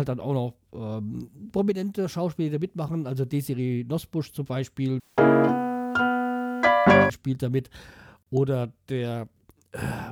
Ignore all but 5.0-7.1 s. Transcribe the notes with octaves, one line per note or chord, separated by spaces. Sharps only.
C#3 A#3 D#4 E4 G#4
B3
B3 F6
D5 F5 B5 D6 G#6 B6
G1 G3 C#5 D5 G#6 D7